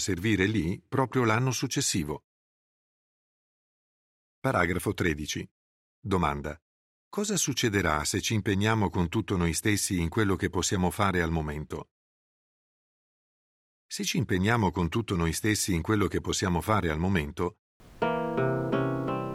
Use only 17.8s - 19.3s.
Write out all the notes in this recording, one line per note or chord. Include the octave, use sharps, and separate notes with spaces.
E3 A#3
C3
C3 C#4
G3 C4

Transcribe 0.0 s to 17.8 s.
a servire lì proprio l'anno successivo. Paragrafo 13. Domanda. Cosa succederà se ci impegniamo con tutto noi stessi in quello che possiamo fare al momento? Se ci impegniamo con tutto noi stessi in quello che possiamo fare al momento,